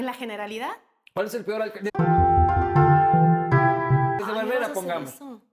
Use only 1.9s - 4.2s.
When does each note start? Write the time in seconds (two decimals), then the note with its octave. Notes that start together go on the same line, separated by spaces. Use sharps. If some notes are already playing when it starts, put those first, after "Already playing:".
1.95 E3 F4 G4 A4
2.18 F2
2.37 E2
2.48 F4
2.56 F2
2.61 G4
2.75 D3 F4 A4
3.13 E3
3.51 C3 E4 G4
3.90 C3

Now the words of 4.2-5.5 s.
Desde Ay, Barbera, a pongamos. eso.